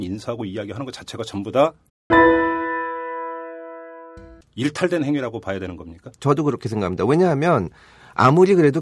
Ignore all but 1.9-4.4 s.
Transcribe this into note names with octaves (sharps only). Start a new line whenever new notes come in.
E4 B4 B5 A6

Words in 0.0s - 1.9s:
인사하고 이야기하는 것 자체가 전부 다